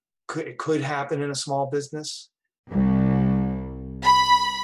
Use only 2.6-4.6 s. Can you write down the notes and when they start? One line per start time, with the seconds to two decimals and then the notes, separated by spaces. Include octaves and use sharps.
2.70 C2
4.03 B5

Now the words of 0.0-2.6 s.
It could happen in a small business